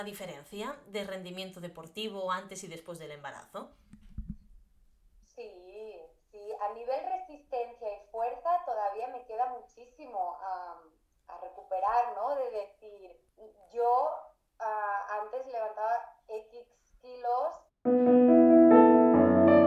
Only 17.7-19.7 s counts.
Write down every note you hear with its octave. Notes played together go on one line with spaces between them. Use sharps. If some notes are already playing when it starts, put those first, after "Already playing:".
B3
B3
E4
E4
B3 A4
E4
F#2
E4
D5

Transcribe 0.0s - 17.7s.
diferencia de rendimiento deportivo antes y después del embarazo? Sí, sí. A nivel resistencia y fuerza todavía me queda muchísimo a, recuperar, ¿no? De decir, yo ah, antes levantaba X kilos